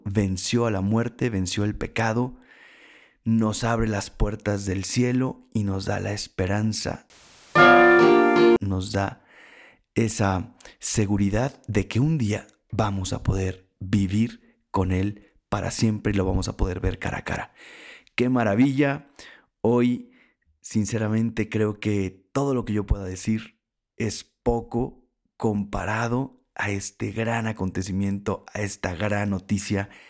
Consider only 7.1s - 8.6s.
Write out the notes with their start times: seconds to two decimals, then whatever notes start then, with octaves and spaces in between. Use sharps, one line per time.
7.55 F3 B3 C#5 D5 F5
7.99 A#3 D4 G4
8.36 A#3 F4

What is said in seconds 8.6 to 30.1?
nos da esa seguridad de que un día vamos a poder vivir con Él para siempre y lo vamos a poder ver cara a cara. ¡Qué maravilla! Hoy, sinceramente, creo que todo lo que yo pueda decir es poco comparado a este gran acontecimiento, a esta gran noticia